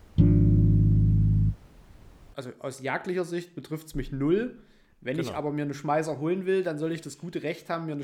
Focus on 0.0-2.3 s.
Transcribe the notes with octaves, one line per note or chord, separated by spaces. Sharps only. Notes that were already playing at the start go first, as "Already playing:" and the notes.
G#1 F3 D4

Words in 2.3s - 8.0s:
also aus jagdlicher Sicht betrifft es mich null. Wenn ich Genau. aber mir eine Schmeißer holen will, dann soll ich das gute Recht haben, mir eine